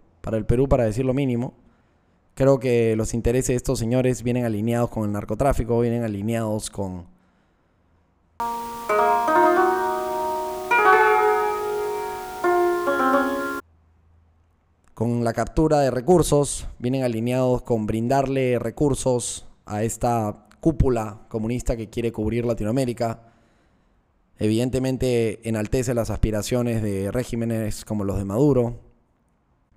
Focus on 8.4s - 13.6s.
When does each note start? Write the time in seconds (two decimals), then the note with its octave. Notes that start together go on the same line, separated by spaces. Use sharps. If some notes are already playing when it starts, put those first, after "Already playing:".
Already playing: A#3
8.89 G#3
8.98 A#3
9.28 D#4
9.35 F4
9.43 D#4
9.56 F#4
10.71 A#4
10.78 G#4
10.85 F#4
10.92 G#4
12.44 F4
12.87 C#4
12.99 C4
13.13 C#4